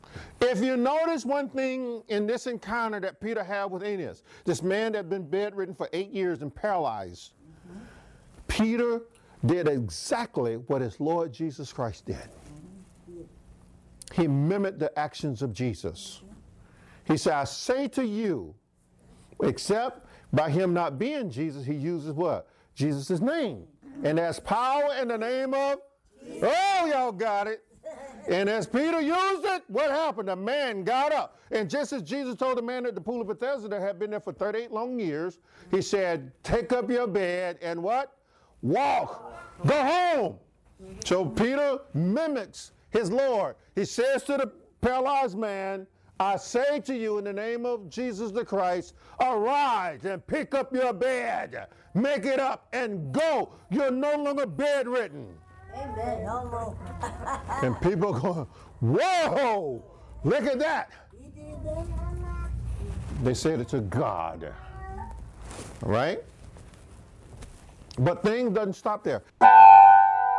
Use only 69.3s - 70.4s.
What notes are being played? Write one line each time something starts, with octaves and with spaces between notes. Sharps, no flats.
B4 F#5 G5 A5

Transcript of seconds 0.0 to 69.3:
if you notice one thing in this encounter that Peter had with Aeneas, this man that had been bedridden for eight years and paralyzed, mm-hmm. Peter did exactly what his Lord Jesus Christ did. He mimicked the actions of Jesus. He said, I say to you, except by him not being Jesus, he uses what? Jesus' name. And there's power in the name of, oh, y'all got it. And as Peter used it, what happened? The man got up. And just as Jesus told the man at the pool of Bethesda that had been there for 38 long years, he said, Take up your bed and what? Walk. Go home. So Peter mimics his Lord. He says to the paralyzed man, I say to you in the name of Jesus the Christ, arise and pick up your bed, make it up, and go. You're no longer bedridden. Amen. No more. and people going, whoa, look at that. They said it to God. Right? But things doesn't stop there.